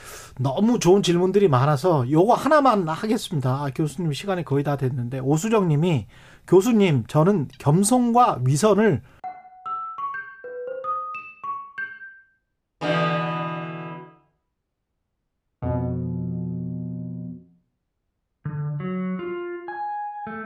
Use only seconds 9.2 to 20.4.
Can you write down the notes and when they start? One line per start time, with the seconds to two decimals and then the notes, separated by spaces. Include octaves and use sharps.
9.24 F#5
9.66 E6
9.98 C#6
10.14 G6
10.44 B4
10.67 C5
10.84 D#6
11.15 E7
11.44 C#6
11.78 G6
12.81 B2 D3 E3
15.62 F2 B2
18.45 D3
18.80 F#3
19.19 F4
19.68 G#5
20.27 A3